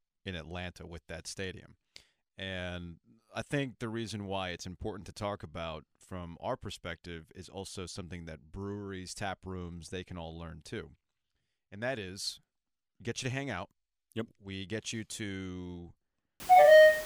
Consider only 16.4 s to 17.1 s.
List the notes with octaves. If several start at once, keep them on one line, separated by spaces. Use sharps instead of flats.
F#5
D5
D#5